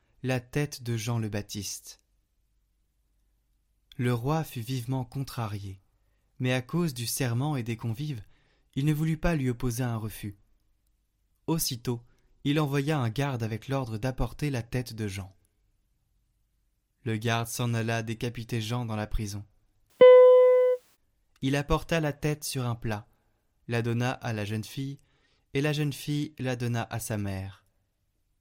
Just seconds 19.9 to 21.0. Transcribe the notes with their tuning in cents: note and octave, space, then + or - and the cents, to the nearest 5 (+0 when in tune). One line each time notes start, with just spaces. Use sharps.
B4 +35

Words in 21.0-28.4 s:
Il apporta la tête sur un plat, la donna à la jeune fille, et la jeune fille la donna à sa mère.